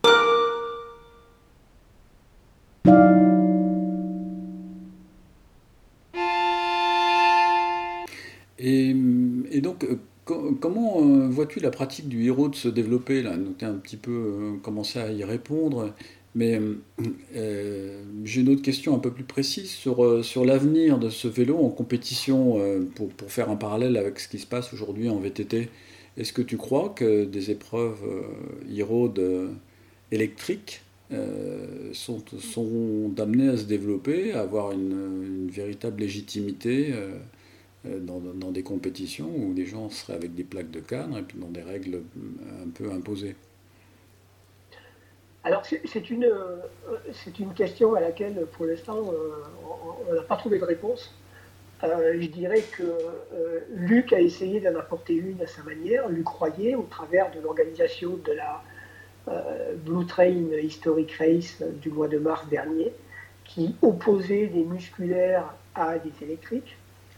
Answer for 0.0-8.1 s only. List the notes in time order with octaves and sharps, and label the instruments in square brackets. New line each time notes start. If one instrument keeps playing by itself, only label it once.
[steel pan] A#4 [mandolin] D6 F#6
[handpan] F#3 D#4 E4 D5 F5
[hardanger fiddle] F4 A5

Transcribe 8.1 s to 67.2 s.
Et, donc, comment vois-tu la pratique du héros de se développer là? Tu as un petit peu commencé à y répondre, mais j'ai une autre question un peu plus précise sur, sur l'avenir de ce vélo en compétition, pour, pour, faire un parallèle avec ce qui se passe aujourd'hui en VTT. Est-ce que tu crois que des épreuves e-road euh, électriques euh, sont, sont amenées à se développer, à avoir une, véritable légitimité euh, dans, des compétitions où les gens seraient avec des plaques de cadre et puis dans des règles un peu imposées? Alors c'est une question à laquelle pour l'instant on n'a pas trouvé de réponse. Euh, je dirais que euh, Luc a essayé d'en apporter une à sa manière, Luc Royer, au travers de l'organisation de la euh, Blue Train Historic Race du mois de mars dernier, qui opposait des musculaires à des électriques.